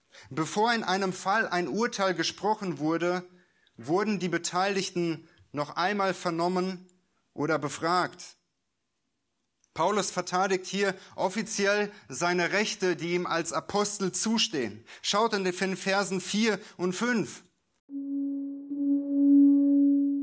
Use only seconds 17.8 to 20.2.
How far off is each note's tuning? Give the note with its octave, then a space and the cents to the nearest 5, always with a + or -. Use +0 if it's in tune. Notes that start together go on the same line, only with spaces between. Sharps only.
C#4 +5
C#4 +25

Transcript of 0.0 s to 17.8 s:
Bevor in einem Fall ein Urteil gesprochen wurde, wurden die Beteiligten noch einmal vernommen oder befragt. Paulus verteidigt hier offiziell seine Rechte, die ihm als Apostel zustehen. Schaut in den Versen 4 und 5